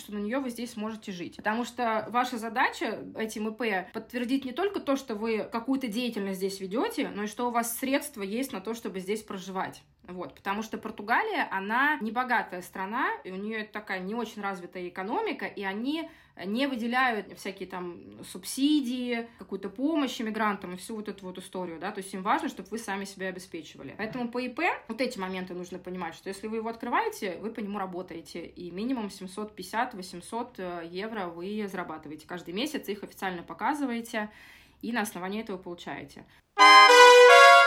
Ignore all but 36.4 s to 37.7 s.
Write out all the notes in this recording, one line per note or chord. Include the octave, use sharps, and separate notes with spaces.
D#4 G#4 G5 C6
B4
C#5 F5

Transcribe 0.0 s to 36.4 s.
что на нее вы здесь сможете жить. Потому что ваша задача этим ИП подтвердить не только то, что вы какую-то деятельность здесь ведете, но и что у вас средства есть на то, чтобы здесь проживать. Вот, потому что Португалия, она не богатая страна, и у нее такая не очень развитая экономика, и они не выделяют всякие там субсидии, какую-то помощь иммигрантам и всю вот эту вот историю, да, то есть им важно, чтобы вы сами себя обеспечивали. Поэтому по ИП вот эти моменты нужно понимать, что если вы его открываете, вы по нему работаете, и минимум 750-800 э, евро вы зарабатываете. Каждый месяц, их официально показываете, и на основании этого получаете.